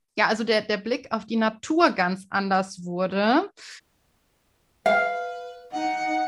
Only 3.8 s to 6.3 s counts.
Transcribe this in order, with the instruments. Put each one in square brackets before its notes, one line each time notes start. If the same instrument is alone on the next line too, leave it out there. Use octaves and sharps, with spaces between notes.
[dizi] B4 [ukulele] F5
[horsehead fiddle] D#4 [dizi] F#5